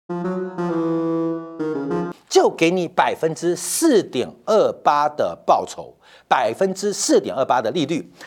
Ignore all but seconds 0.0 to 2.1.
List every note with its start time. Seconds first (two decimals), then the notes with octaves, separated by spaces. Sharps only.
0.09 F3
0.24 F#3
0.58 F3
0.70 E3
1.59 D#3
1.75 C#3
1.90 F3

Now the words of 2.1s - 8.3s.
就给你百分之四点二八的报酬，百分之四点二八的利率。